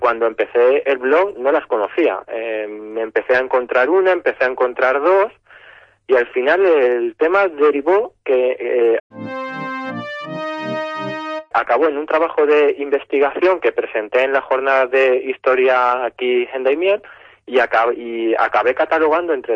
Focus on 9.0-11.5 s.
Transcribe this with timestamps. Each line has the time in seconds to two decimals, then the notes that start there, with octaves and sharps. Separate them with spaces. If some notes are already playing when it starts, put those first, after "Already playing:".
9.13 A2 F3 A3 C4 D4 C5
9.50 D#3 G3 D4
9.86 A#2 F3 A#3 D4 D5
10.23 D3 F3 C4 D#4 D#5
10.60 C3 G3 A#3
10.96 C3 G3 D4